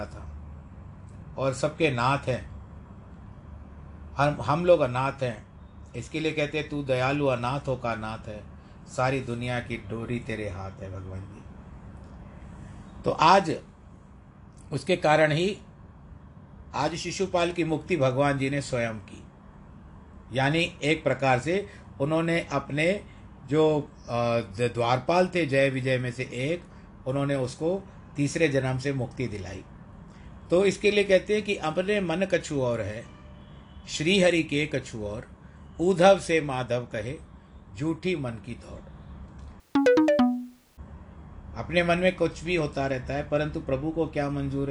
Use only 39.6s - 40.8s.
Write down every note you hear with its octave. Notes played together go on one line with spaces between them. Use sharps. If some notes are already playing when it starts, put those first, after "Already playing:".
C#4
B4
D#4
D5
B3